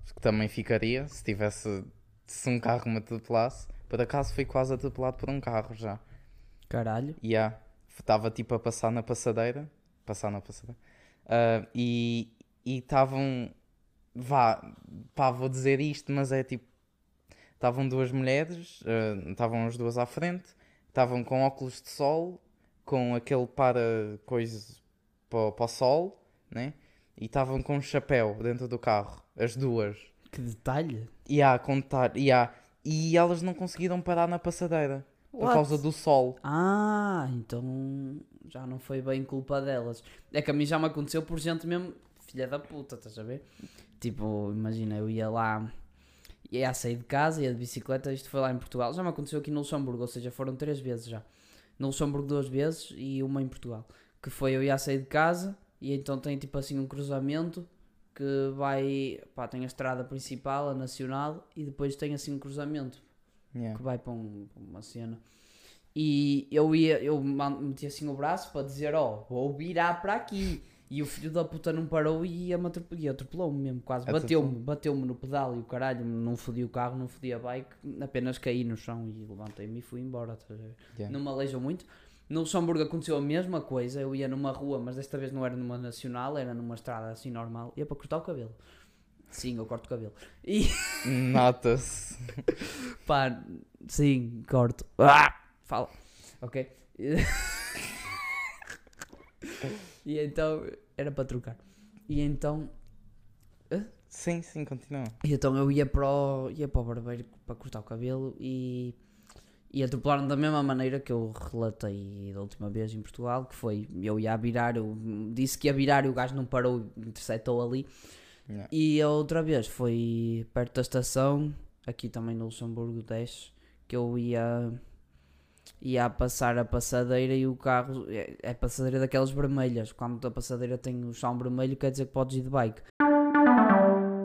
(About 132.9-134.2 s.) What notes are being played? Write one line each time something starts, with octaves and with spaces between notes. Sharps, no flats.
D4
D4
B3
A3
G3